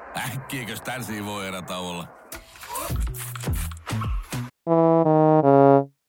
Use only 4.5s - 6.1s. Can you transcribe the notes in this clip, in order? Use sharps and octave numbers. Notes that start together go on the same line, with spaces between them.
E3
D#3
C#3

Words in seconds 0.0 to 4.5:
äkkiäkös tän voi erä olla?